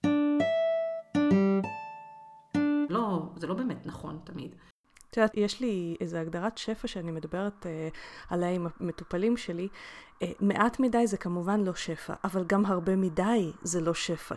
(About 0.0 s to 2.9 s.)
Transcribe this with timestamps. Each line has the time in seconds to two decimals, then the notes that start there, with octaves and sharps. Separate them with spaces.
0.04 D4
0.40 E5
1.15 D4
1.31 G3
1.64 A5
2.54 D4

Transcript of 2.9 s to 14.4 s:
לא, זה לא באמת נכון תמיד. את יודעת, יש לי איזו הגדרת שפע שאני מדברת אה, עליה עם המטופלים שלי. אה, מעט מדי זה כמובן לא שפע, אבל גם הרבה מדי זה לא שפע.